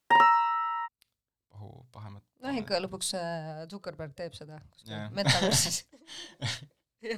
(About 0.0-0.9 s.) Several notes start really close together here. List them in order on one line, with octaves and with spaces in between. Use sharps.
A#5 B5 E6